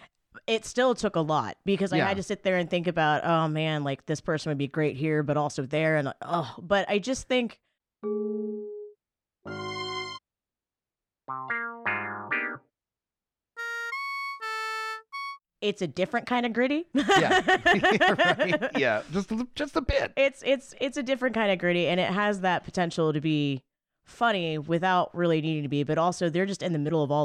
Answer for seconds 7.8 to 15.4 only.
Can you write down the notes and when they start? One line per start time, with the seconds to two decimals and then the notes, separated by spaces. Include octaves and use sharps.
8.04 A3 G#4
9.46 G#1 F#4 C6 F6
11.28 C3
11.48 A#3 F5
11.86 G#2 G3 G#3 F4 F#4
12.31 A#3 B3 D4 D#4 G4 G#4
13.57 A#4
13.92 C#6
14.41 A4
15.13 C#6